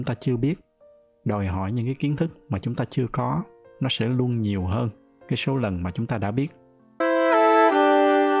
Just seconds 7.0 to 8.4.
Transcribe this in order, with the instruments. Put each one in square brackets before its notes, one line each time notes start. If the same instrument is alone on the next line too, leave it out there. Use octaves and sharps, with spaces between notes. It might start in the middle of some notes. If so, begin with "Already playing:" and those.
Already playing: [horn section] E4 [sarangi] C5
[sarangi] A4
[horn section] D4 [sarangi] G4